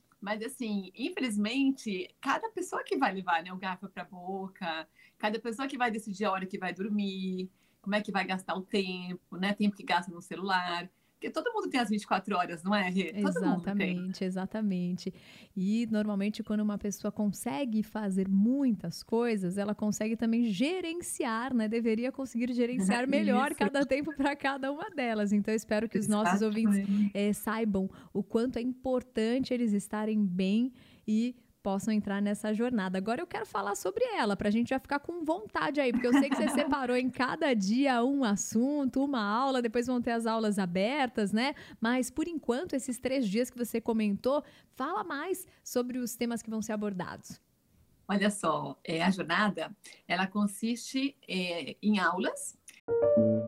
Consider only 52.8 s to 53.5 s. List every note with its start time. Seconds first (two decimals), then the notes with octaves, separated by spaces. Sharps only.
52.88 A#4
53.02 D5
53.17 A2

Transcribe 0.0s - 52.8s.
Mas, assim, infelizmente, cada pessoa que vai levar né, o garfo para a boca, cada pessoa que vai decidir a hora que vai dormir, como é que vai gastar o tempo, né? Tempo que gasta no celular. Porque todo mundo tem as 24 horas, não é, Rê? Todo exatamente, exatamente. E normalmente quando uma pessoa consegue fazer muitas coisas, ela consegue também gerenciar, né? Deveria conseguir gerenciar melhor cada tempo para cada uma delas. Então eu espero que os nossos ouvintes é, saibam o quanto é importante eles estarem bem e possam entrar nessa jornada. Agora eu quero falar sobre ela, para a gente já ficar com vontade aí, porque eu sei que você separou em cada dia um assunto, uma aula, depois vão ter as aulas abertas, né? Mas por enquanto, esses três dias que você comentou, fala mais sobre os temas que vão ser abordados. Olha só, é, a jornada ela consiste é, em aulas